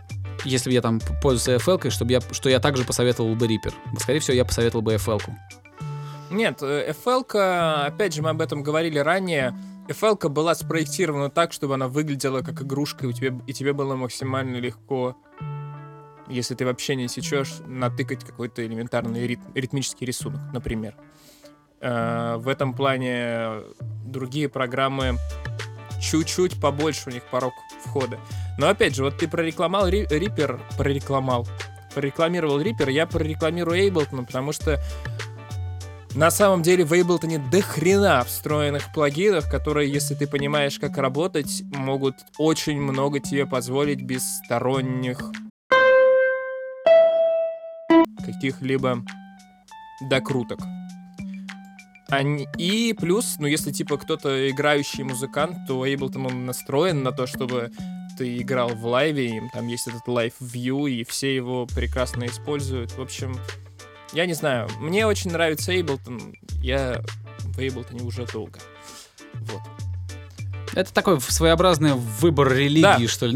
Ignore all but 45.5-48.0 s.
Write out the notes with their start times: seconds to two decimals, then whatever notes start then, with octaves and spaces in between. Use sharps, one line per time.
45.72 C5
46.86 E5
47.90 E4